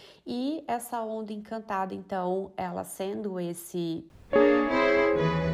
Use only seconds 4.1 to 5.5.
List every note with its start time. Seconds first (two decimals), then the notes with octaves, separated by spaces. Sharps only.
4.33 A#3 D4 G#4 C#5
4.71 C4 E4 C5
5.14 D#2 E3 B4